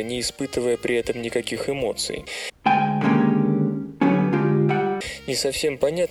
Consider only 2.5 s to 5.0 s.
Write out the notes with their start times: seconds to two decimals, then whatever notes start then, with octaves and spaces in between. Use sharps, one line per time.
2.66 D2 G#3 G5 G#5
3.02 D3 D#3 G#3 A#3 C#4 G4
4.01 D3 F#3 G3 B3 C#4
4.32 D3 G#3 F4 G4
4.69 G3 F#5